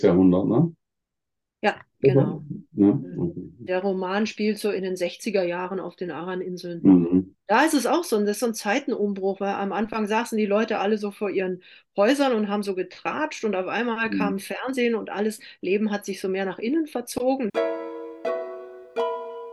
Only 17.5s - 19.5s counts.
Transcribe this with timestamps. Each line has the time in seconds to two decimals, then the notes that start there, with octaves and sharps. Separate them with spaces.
17.54 E4 A#4 C#5 E5
18.25 F#4 B4 E5
18.96 A#4 E5 B5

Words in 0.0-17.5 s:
Jahrhundert, ne? Ja, genau. Ja, Mhm. okay. Der Roman spielt so in den 60er Jahren auf den Aran-Inseln. Mhm. Da ist es auch so, und das ist so ein Zeitenumbruch, weil am Anfang saßen die Leute alle so vor ihren Häusern und haben so getratscht und auf einmal kam Mhm. Fernsehen und alles Leben hat sich so mehr nach innen verzogen.